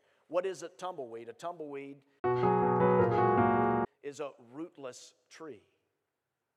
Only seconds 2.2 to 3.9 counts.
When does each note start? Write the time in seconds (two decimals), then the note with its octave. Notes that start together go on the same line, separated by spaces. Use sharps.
2.24 B2 F#4
2.43 F#3 G#4
2.62 B2
2.80 F#3 B4
2.99 A#2 A#4
3.11 G#4
3.18 G#3 F#4
3.37 A#2 A#3
3.56 G#3